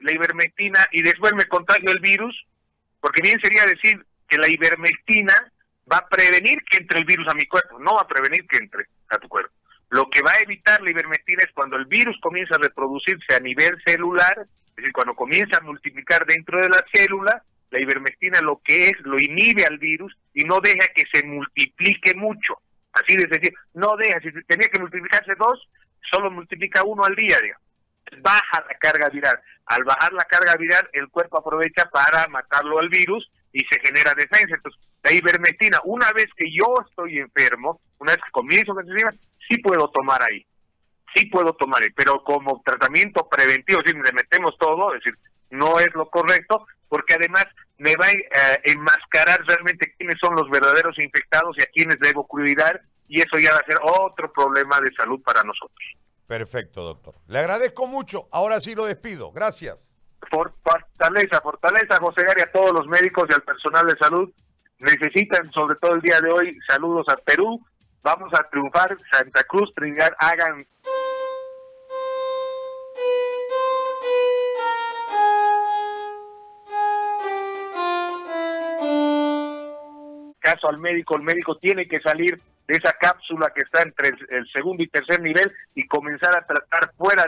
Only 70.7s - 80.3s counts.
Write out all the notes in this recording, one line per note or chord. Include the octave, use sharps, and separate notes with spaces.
C5
C5
B4
C5
B4
A#4
G#4
G#4
G#4
G4
F4
E4
D4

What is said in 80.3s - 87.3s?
caso al médico. El médico tiene que salir de esa cápsula que está entre el, segundo y tercer nivel y comenzar a tratar fuera